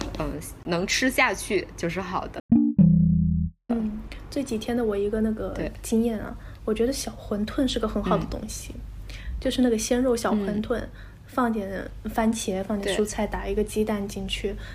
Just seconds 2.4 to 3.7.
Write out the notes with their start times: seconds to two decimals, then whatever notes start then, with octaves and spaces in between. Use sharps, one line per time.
2.52 A#3 D4
2.78 E1 E3 G3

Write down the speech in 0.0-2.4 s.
嗯，能吃下去就是好的。